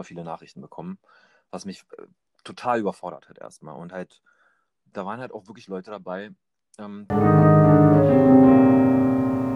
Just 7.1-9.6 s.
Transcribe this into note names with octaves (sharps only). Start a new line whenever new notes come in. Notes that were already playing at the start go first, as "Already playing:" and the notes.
Already playing: G#2 D3 G#3 D4
D#3 D#4
D#3 D#4
D3 D4
C#3 C#4
C3 C4
C3 C4
A#2 A#3